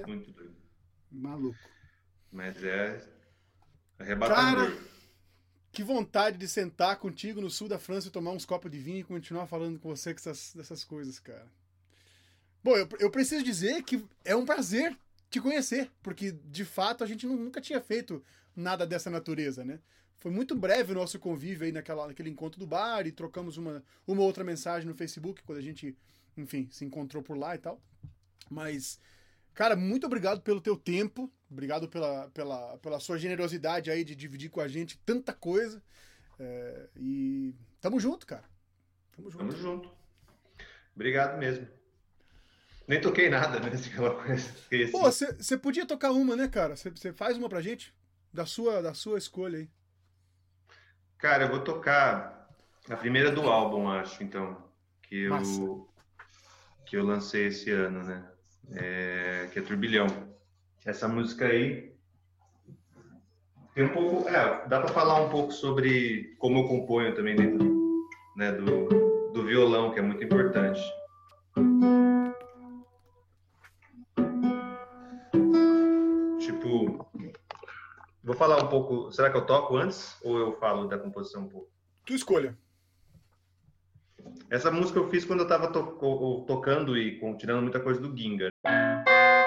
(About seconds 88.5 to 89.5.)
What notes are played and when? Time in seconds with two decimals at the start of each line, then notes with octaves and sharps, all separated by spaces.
88.66 A#2 C#4 E5
89.07 B3 F#4 C5